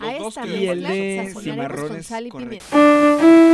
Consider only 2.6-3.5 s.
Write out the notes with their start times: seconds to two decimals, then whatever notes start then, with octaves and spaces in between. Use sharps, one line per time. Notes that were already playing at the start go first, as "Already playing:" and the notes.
2.73 D4
3.19 E4